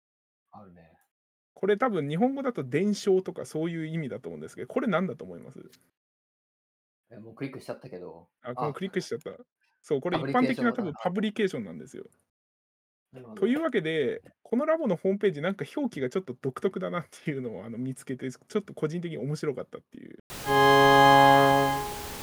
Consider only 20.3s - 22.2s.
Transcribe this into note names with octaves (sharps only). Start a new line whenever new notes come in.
C#3 G#4 C6